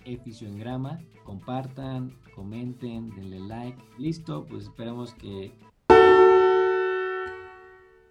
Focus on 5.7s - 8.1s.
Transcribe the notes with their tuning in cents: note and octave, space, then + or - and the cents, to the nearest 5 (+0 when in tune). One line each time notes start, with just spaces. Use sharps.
F#4 +15 A4 +25